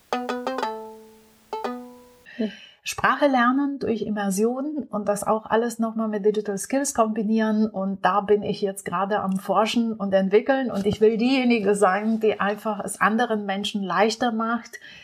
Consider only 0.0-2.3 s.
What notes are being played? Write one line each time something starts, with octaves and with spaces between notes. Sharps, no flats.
B3 B4
B3 B4
C4 C5
B4
A3 A4
A4
B3 B4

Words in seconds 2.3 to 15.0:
Hm. Sprache lernen durch Immersion und das auch alles nochmal mit Digital Skills kombinieren. Und da bin ich jetzt gerade am Forschen und entwickeln. Und ich will diejenige sein, die einfach es anderen Menschen leichter macht,